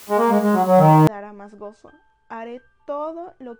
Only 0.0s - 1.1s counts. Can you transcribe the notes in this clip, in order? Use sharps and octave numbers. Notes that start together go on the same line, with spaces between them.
G#3
A#3
G#3
G#3
F#3
F#3
D#3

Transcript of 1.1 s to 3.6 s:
dará más gozo. Haré todo lo